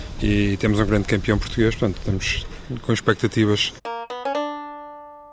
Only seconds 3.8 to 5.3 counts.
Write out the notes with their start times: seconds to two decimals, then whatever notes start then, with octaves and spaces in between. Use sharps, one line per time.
3.85 A#3
4.10 B3
4.25 C#4
4.35 D4